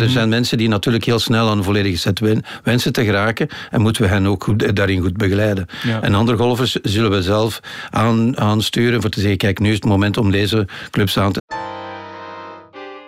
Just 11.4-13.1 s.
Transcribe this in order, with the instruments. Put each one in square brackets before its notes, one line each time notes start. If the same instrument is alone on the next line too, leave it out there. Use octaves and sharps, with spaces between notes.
[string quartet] G2 E4 [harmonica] E3 A#4 D#5 [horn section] C5 G5 [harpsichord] A5
[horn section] F#2 C5
[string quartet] D4 G#4 C5 [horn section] G4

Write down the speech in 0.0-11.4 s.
Er zijn mensen die natuurlijk heel snel aan een volledige set wen- wensen te geraken. En moeten we hen ook goed, eh, daarin goed begeleiden. Ja. En andere golfers zullen we zelf aan, aansturen voor te zeggen, kijk, nu is het moment om deze clubs aan te